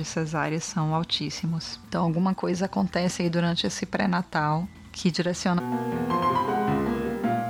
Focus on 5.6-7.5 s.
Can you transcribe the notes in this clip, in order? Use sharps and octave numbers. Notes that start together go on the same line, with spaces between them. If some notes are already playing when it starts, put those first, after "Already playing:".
Already playing: B2
A#3
E2
F3 C6
C6
C3
B5
G#3 F#5
C#2
A#3
G3
A#2 F5